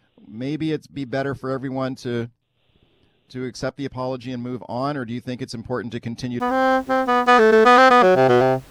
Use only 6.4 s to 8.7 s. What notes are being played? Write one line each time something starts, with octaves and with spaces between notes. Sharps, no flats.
B3
C4
C4
B3
B3
A3
A3
B3
C4
B3
F#3
C3
B2
C3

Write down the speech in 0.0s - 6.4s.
Maybe it'd be better for everyone to to accept the apology and move on, or do you think it's important to continue